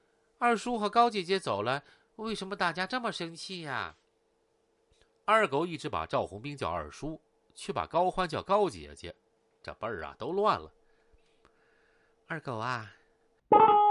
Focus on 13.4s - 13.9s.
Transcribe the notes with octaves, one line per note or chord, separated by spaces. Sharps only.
G#4
A4
G#4